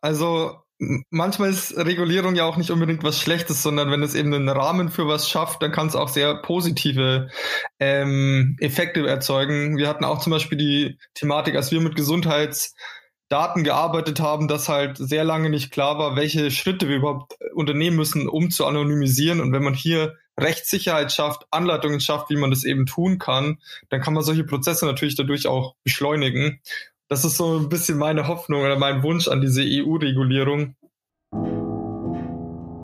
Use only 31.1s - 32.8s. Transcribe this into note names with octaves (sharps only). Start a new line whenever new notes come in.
A1 G#2 E3 G#3 B3
E2 C#3 F3